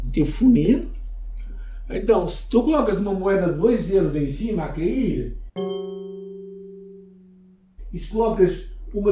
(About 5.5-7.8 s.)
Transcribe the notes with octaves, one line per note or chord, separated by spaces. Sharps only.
F#3 G4 G7